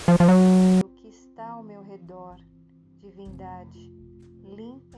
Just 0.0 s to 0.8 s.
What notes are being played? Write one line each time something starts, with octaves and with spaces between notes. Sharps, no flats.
F3
F3
F#3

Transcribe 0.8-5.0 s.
o que está ao meu redor, divindade, limpa